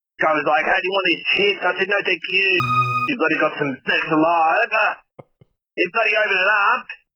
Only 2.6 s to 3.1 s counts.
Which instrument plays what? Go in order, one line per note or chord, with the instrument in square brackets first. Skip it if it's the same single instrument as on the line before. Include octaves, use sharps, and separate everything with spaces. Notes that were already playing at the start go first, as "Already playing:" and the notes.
Already playing: [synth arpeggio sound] B2 D#6